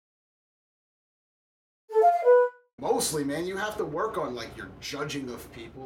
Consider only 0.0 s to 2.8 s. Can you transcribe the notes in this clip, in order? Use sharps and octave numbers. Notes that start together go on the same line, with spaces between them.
A4
F5
F5
B4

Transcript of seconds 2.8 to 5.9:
mostly, man, you have to work on like your judging of people.